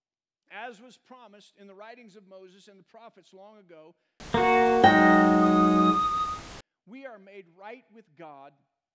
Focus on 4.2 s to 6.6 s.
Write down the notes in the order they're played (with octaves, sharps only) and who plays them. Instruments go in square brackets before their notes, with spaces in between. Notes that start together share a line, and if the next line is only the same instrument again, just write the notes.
[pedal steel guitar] A#3 F#4 [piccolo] A#5
[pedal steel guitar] F#3 G#3 D#4 [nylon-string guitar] G5 [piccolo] A#6
[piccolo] D#6